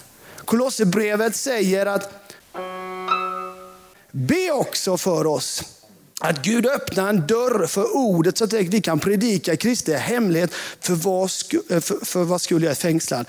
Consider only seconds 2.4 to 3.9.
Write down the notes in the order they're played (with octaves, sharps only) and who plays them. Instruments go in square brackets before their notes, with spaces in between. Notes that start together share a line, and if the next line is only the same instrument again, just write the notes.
[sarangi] F#3
[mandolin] D#6 E6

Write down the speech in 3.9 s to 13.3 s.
be också för oss att Gud öppnar en dörr för ordet så att vi kan predika Kristi hemlighet för vad, sku, eh, för, för vad skulle jag är fängslad.